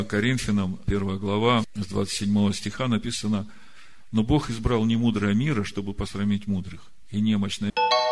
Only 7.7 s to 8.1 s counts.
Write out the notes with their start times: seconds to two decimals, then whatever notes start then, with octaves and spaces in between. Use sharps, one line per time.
7.77 B4 A5
7.91 D#5 F#5 C#6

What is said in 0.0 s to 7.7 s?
Коринфянам, 1 глава, с 27 стиха написано, «Но Бог избрал не мудрое мира, чтобы посрамить мудрых, и немощное